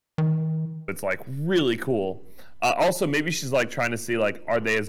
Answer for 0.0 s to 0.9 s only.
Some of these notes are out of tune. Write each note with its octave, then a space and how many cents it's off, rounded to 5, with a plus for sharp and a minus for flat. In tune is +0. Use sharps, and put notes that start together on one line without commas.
D#3 +35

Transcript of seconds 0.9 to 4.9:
it's like really cool. Uh, also, maybe she's like trying to see like, are they as